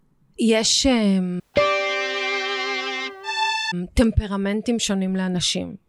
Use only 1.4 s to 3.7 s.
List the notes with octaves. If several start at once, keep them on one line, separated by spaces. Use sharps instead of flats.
C4 G4 D5
A5